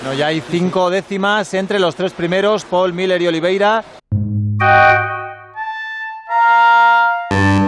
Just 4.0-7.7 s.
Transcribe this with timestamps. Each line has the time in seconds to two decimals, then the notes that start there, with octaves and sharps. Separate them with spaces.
4.12 G#2
4.60 F#4 D#5 G5
5.56 A5
6.30 F5 A#5
7.31 G2 A5